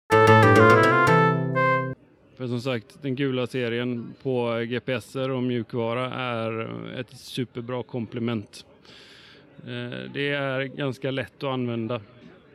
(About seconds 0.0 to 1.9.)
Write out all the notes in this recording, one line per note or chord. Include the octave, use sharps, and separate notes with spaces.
A2 A4
A2 A4
G2 G4
A2 F4
B2
E4
C3
F4
C3 E3 A4
C5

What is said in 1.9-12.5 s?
För som sagt, den gula serien på GPSer och mjukvara är ett superbra komplement. Eh, det är ganska lätt att använda